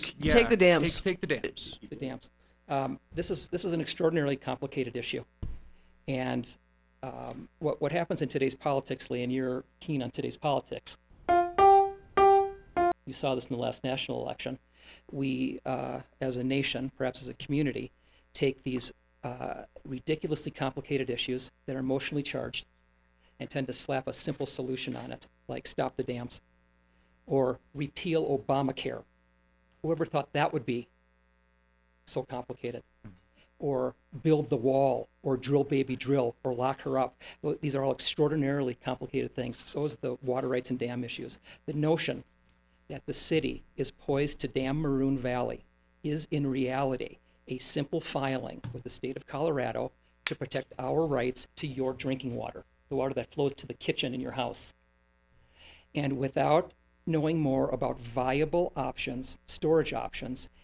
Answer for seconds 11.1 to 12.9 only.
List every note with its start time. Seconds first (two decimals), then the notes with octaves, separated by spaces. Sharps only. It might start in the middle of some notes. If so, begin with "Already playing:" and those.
11.29 F4
11.58 G4
12.17 G4
12.77 F4